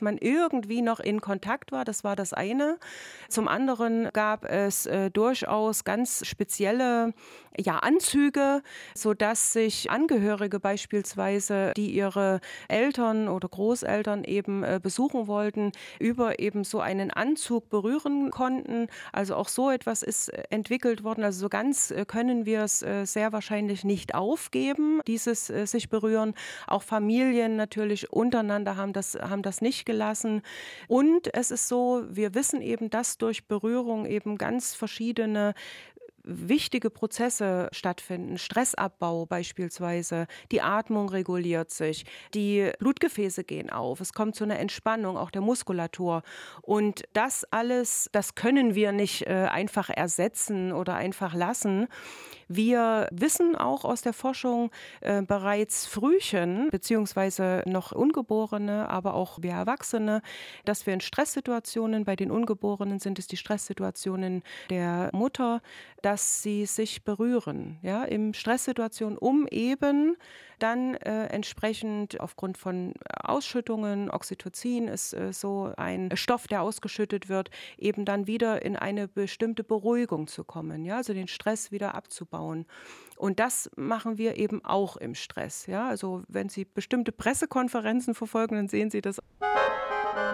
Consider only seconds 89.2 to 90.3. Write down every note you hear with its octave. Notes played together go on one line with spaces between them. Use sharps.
G#4 F#5
A4 C5 C#5 D#5 C6 D#6
E5
G#4 G5 C6
G#4 A4 D#5
G#3 C5 D5 C6 F#6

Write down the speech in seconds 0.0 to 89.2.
man irgendwie noch in Kontakt war. Das war das eine. Zum anderen gab es äh, durchaus ganz spezielle ja, Anzüge, sodass sich Angehörige beispielsweise, die ihre Eltern oder Großeltern eben äh, besuchen wollten, über eben so einen Anzug berühren konnten. Also auch so etwas ist äh, entwickelt worden. Also so ganz äh, können wir es äh, sehr wahrscheinlich nicht aufgeben, dieses sich berühren. Auch Familien natürlich untereinander haben das, haben das nicht gelassen. Und es ist so, wir wissen eben, dass durch Berührung eben ganz verschiedene wichtige Prozesse stattfinden. Stressabbau beispielsweise, die Atmung reguliert sich, die Blutgefäße gehen auf, es kommt zu einer Entspannung auch der Muskulatur. Und das alles, das können wir nicht äh, einfach ersetzen oder einfach lassen. Wir wissen auch aus der Forschung äh, bereits Frühchen, beziehungsweise noch Ungeborene, aber auch wir Erwachsene, dass wir in Stresssituationen, bei den Ungeborenen sind es die Stresssituationen der Mutter, dass dass sie sich berühren, ja, im Stresssituation, um eben dann äh, entsprechend aufgrund von Ausschüttungen, Oxytocin ist äh, so ein Stoff, der ausgeschüttet wird, eben dann wieder in eine bestimmte Beruhigung zu kommen, ja, also den Stress wieder abzubauen. Und das machen wir eben auch im Stress. Ja, also wenn Sie bestimmte Pressekonferenzen verfolgen, dann sehen Sie das